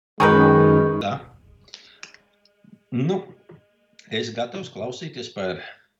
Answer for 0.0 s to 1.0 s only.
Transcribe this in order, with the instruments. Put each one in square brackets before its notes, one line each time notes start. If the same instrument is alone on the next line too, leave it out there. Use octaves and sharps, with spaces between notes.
[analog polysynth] F#2 D#3 [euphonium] G#3 [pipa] G#4 A#4 B4 [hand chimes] C#6 G6